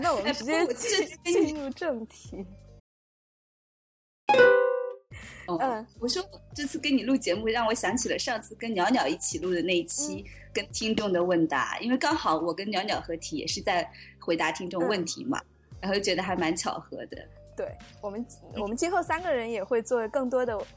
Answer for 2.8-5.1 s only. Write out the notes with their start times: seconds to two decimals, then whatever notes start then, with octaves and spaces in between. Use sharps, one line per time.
4.29 G#5
4.34 C5
4.38 B4
4.43 G4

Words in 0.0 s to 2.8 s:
那我们直接进入正题。